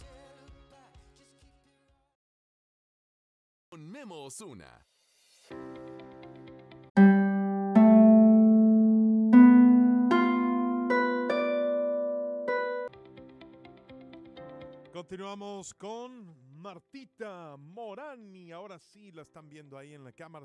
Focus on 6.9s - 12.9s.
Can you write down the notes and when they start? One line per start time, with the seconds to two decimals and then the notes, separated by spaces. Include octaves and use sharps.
6.97 G3
7.75 A3
9.33 B3
10.11 F4
10.90 B4
11.30 D5
12.48 B4